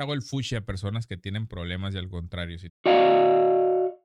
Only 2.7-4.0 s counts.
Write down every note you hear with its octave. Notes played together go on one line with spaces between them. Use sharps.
F#4 D5 D#5 F5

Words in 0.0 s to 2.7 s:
hago el fushi a personas que tienen problemas y al contrario, si